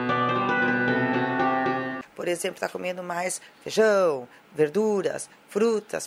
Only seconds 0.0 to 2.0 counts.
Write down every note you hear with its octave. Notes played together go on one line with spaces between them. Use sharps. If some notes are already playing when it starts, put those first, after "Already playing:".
Already playing: B2 A4 B4
B3 D5
C5
G3
B4
B2
B4
C3 A4
C3 F#4
C3 G4
C3 G4